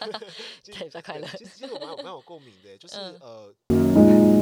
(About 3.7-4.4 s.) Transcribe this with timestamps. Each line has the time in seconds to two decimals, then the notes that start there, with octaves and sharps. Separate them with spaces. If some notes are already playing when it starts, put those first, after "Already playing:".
Already playing: F#2 D#3 A#3
3.95 A#2 G#3 D#4